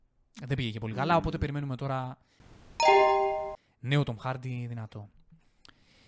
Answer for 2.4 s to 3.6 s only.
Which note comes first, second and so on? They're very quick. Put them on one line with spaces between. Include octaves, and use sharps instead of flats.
A#5 D#5 G5 G4